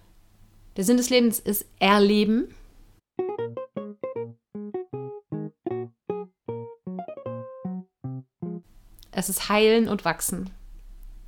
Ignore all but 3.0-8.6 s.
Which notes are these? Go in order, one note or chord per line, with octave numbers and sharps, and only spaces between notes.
F#4
G#4
A#2 A#4
C5
G#3 C#5
C5
A#2 A#4
G#3
F#4
C3 G#4
D#3 G#3
F4
A#2 F#4
F#3 G#4
A#2 A#4
F#3
F5
D#5
C#5
A#2 C5
F#3
C3
F3 G#3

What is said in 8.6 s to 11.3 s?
es ist Heilen und Wachsen.